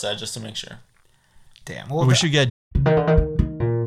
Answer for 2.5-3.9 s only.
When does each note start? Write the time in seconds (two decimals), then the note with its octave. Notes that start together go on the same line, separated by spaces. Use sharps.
2.75 C#3
2.86 D#3
2.97 D3
3.07 D#3
3.17 D#3
3.39 D#3
3.60 A#2